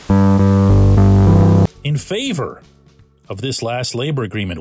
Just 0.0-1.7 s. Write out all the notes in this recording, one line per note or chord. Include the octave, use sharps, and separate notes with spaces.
G2
G2
G1
G2
E3